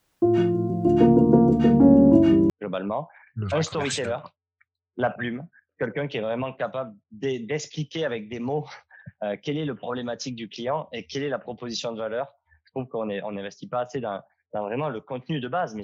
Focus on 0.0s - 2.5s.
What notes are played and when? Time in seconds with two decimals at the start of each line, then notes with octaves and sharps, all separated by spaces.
0.22 A2 F4
0.38 F3
0.54 A2
0.69 F3
0.85 D2 F4
1.01 C#3 F3 A#3
1.16 D2 A#3
1.32 C#3 F3 A#3
1.48 D2 A#3
1.64 D3 G3 A#3
1.80 D2 C#4
1.95 D3 G3
2.11 G2 E4
2.27 E3 G3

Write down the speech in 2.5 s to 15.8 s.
globalement. un storyteller, la plume, quelqu'un qui est vraiment capable d'expliquer avec des mots euh, quelle est le problématique du client et quelle est la proposition de valeur. Je trouve qu'on on n'investit pas assez dans, dans, vraiment le contenu de base, mais